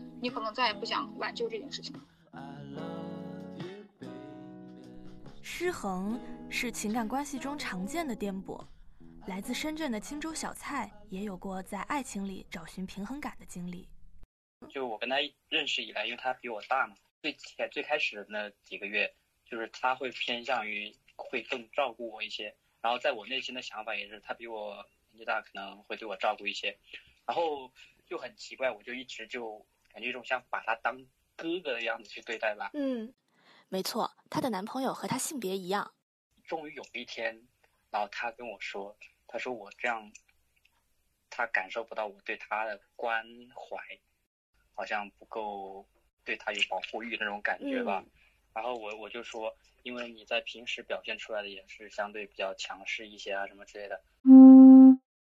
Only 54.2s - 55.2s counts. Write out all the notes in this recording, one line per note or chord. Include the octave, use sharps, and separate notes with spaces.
C4